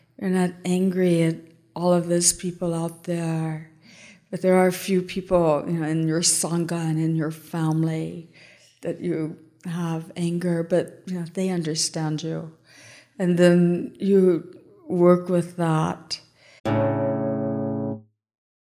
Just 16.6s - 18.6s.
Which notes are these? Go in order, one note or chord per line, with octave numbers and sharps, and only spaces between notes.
A2 C#3 D4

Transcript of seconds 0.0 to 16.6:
you're not angry at all of those people out there. But there are a few people, you know, in your sangha and in your family that you have anger, but you know they understand you, and then you work with that,